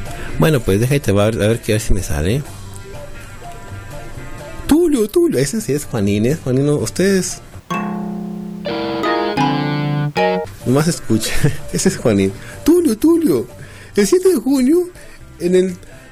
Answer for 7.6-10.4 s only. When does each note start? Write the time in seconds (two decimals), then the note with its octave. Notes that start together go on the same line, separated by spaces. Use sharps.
7.70 F3 G#3 C#6 E7
8.66 E4 A#4 D5
9.03 E4 F4 G#4 A#4 D#5 D#6
9.37 C2 D3 F3 C4 G#5 B5
10.17 F#3 A#4 D#5 G#5